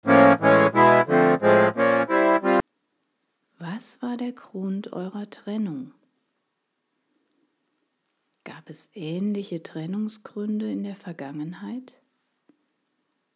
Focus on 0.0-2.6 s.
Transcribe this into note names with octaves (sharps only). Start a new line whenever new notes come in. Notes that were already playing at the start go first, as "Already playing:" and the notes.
A2 F3 A#3 C#4
A2 E3 G#3 C#4
B2 G#3 B3 E4
D3 F3 A3 C4
A2 F3 G#3 C4
A#2 F3 A#3 C#4
G3 C4 E4
G3 C4 F4